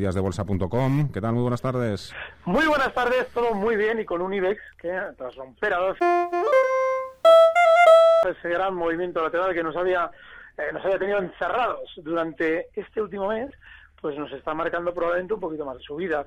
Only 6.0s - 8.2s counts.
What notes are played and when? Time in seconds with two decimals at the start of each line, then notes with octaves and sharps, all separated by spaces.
6.01 F4
6.32 F4
6.43 A4
6.47 D5
6.53 C5
6.63 C5
7.25 E5
7.55 F5
7.66 E5
7.76 F5
7.87 E5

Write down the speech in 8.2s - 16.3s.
ese gran movimiento lateral que nos había, eh, nos había tenido encerrados durante este último mes, pues nos está marcando probablemente un poquito más de subida.